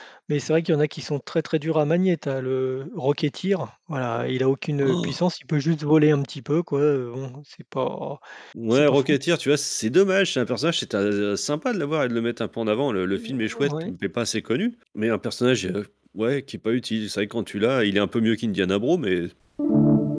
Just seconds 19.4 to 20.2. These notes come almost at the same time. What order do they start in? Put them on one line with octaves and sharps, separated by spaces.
D4 E4 A3 D3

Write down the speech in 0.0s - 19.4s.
mais c'est vrai qu'il y en a qui sont très, très durs à manier. Tu as le Rocketeer, voilà, il a aucune, puissance, il peut juste voler un petit peu quoi, heu, bon, c'est pas c'est Ouais, pas fou. Rocketeer, tu vois, c'est dommage, c'est un personnage, c'était, heu, sympa de l'avoir et de le mettre un peu en avant. Le le film est chouette, Ouais, mais pas assez connu, mais un personnage, heu, ouais, qui est pas utile. C'est vrai que quand tu l'as, il est un peu mieux qu'Indiana Bro, mais